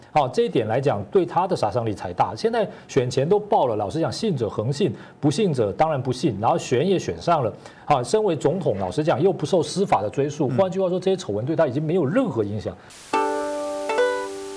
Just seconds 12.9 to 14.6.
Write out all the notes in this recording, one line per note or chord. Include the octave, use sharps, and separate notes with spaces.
D4 G4 A4 D5
A4
B4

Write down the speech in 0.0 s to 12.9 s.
好，这一点来讲，对他的杀伤力才大。现在选前都报了，老实讲，信者恒信，不信者当然不信。然后选也选上了，好，身为总统，老实讲又不受司法的追溯。换句话说，这些丑闻对他已经没有任何影响。